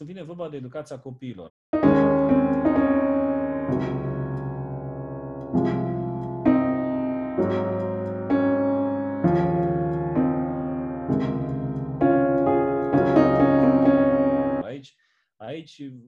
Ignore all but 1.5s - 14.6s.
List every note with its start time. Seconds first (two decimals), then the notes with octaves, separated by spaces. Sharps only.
1.73 D#4
1.83 D#2 D#3 G#3 C#4
2.29 C4
2.65 D#4
2.76 C#4
3.68 C#2 C3 F#3
5.53 C2 C3 F3 G#3
6.46 C4 D#4
7.38 G#2 F#3
8.30 C#4
9.23 D#2 C#3 F3
10.15 C4 D#4
11.08 C#2 C3 D#3 G#3
12.01 C#4 F4
12.46 F4 G#4
12.93 C#2 C#3 F#3 C#4 F4
13.16 C4 D#4
13.40 C#4
13.63 C4
13.85 C#4